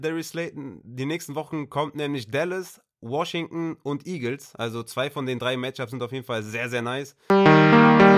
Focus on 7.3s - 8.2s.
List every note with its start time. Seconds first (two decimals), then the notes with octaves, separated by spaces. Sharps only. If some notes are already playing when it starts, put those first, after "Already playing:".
Already playing: G3
7.46 D#3
7.72 A#3
8.00 G3